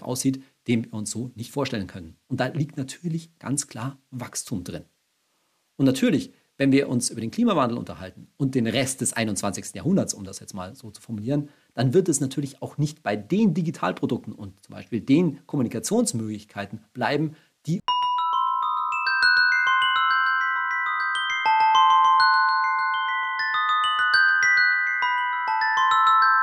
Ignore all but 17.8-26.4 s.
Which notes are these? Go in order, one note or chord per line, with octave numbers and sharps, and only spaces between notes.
B5
B5
E6
C6
C6
D#6
E6
E7
G6
F#6
F#6
C7
C6
F#7
E6
G6
G6
B6
B5
B6
D#6
G6
G7
C7
A5
A5
C6
C6
C6
F#6
F#6
F#6
C7
F#6
G7
B6
C6
A6
D#6
D#6
F#7
F#6
G6
G6
B6
F#6
F#6
C7
B5
F#7
E6
A5
A6
C6
E6
E6
G6